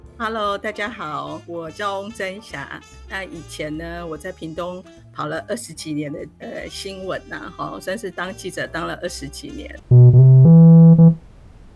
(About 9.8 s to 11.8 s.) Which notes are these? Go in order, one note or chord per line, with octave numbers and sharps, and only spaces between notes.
B2
B2
C3
E3
E3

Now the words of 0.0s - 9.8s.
Hello，大家好，我叫翁真霞。那以前呢，我在屏东跑了二十几年的呃新闻呐，哈，算是当记者当了二十几年。